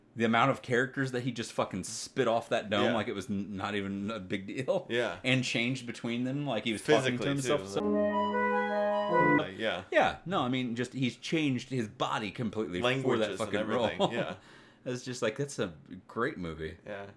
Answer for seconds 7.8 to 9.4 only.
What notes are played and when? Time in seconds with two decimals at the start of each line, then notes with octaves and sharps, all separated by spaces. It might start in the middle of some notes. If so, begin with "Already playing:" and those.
Already playing: G#3 D4
7.92 D#5
8.12 B5
8.31 B4
8.51 G#5
8.70 D#5
8.90 B5
9.09 F3 B4
9.19 D3